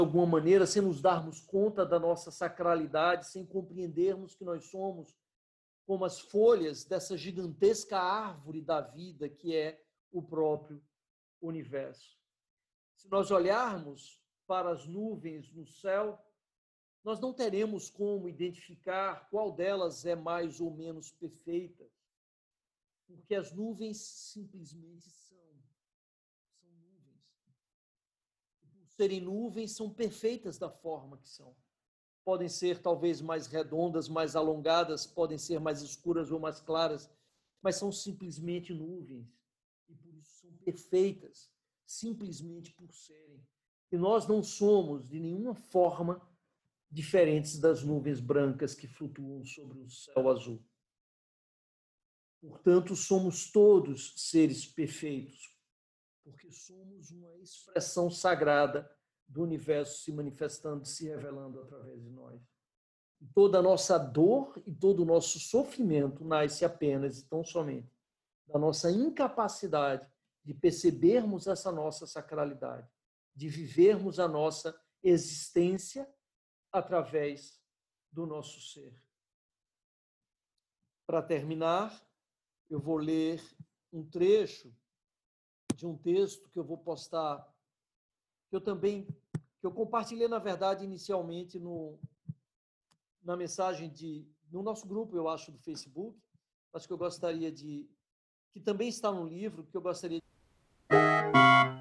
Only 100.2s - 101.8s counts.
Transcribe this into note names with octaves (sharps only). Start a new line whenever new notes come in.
D#3 G#4 D#5 E5 F#5
C3 F5 B5 C#6 F#7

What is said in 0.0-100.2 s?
alguma maneira, sem nos darmos conta da nossa sacralidade, sem compreendermos que nós somos como as folhas dessa gigantesca árvore da vida que é o próprio universo. Se nós olharmos para as nuvens no céu, nós não teremos como identificar qual delas é mais ou menos perfeita, porque as nuvens simplesmente são. São nuvens. por serem nuvens, são perfeitas da forma que são. Podem ser talvez mais redondas, mais alongadas, podem ser mais escuras ou mais claras, mas são simplesmente nuvens. E por isso são perfeitas, simplesmente por serem. E nós não somos, de nenhuma forma, diferentes das nuvens brancas que flutuam sobre o céu azul. Portanto, somos todos seres perfeitos, porque somos uma expressão sagrada do universo se manifestando, se revelando através de nós. E toda a nossa dor e todo o nosso sofrimento nasce apenas e tão somente da nossa incapacidade de percebermos essa nossa sacralidade, de vivermos a nossa existência através do nosso ser. Para terminar, eu vou ler um trecho de um texto que eu vou postar, que eu também, que eu compartilhei, na verdade, inicialmente no, na mensagem de, no nosso grupo, eu acho, do Facebook, mas que eu gostaria de, que também está no livro, que eu gostaria